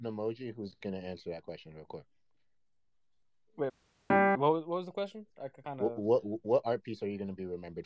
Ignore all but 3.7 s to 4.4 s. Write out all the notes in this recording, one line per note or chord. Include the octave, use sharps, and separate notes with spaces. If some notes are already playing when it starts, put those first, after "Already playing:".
G3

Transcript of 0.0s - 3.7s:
an emoji. Who's gonna answer that question real quick? Wait,